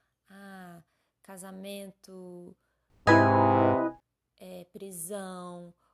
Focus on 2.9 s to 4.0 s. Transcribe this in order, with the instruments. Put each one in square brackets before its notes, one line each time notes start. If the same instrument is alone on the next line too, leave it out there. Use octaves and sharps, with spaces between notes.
[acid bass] G#2 [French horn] C3 [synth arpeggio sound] E4 B4 D#5 [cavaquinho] G#5